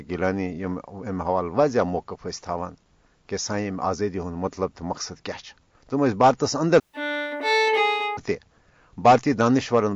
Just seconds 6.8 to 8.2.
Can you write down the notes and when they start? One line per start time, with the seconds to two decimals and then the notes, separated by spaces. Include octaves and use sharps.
6.95 D4
7.42 A4
7.75 G#4